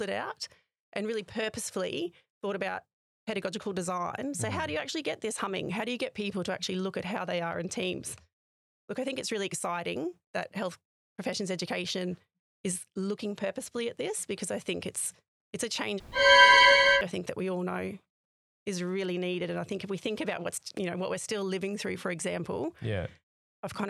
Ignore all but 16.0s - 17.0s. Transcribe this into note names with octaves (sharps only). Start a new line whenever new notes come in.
C#5 B5 C6 G6 C#7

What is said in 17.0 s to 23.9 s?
I think that we all know is really needed. And I think if we think about what's you know what we're still living through, for example, yeah, I've kind